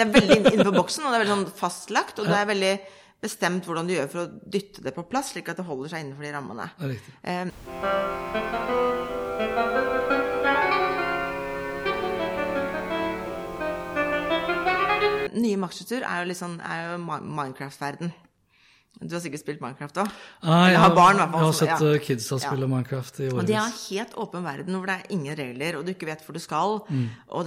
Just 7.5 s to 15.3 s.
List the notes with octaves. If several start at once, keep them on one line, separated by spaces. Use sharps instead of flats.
C3 F3
G3
A3
A#3
B3
C3 E3 G3
A3
A#3
C4
C4
C#4
C#3 F3 C#4
D4
F#4
G4
F#4
F4
A2 F#3 G4
F#4
E4
D4
C#4
D#4
E4
C3 F3
D#4
D4
D4
E4
F4
C#3 F3 F#4
G4
G#4
G#4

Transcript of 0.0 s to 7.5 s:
er veldig innenfor boksen, og det er veldig sånn fastlagt. Og ja. det er veldig bestemt hvordan du gjør for å dytte det på plass, slik at det holder seg innenfor de rammene. Eh,